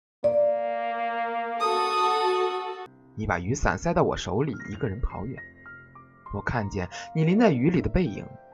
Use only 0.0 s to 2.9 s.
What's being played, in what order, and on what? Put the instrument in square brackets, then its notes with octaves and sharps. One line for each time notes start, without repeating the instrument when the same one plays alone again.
[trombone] A#3 [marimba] D5
[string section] F#4 A4 [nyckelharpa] D#6